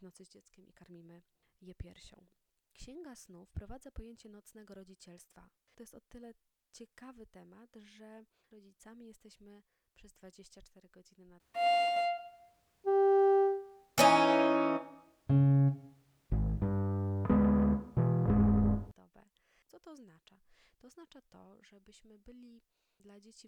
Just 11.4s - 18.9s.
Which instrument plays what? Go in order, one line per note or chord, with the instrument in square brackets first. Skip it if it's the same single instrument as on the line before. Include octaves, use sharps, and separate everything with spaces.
[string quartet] F5
[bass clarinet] G4
[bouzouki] E3 C#4 D#4
[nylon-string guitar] C#3
[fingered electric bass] G#1
G2
D2 G#3 B3
B2 E3
D#1 G2 G#3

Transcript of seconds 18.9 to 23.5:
dobę. Co to oznacza? To oznacza to, żebyśmy byli dla dzieci